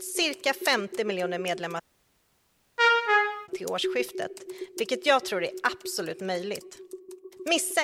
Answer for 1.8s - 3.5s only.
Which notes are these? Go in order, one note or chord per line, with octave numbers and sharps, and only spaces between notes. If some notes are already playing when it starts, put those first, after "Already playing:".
A#4
G#4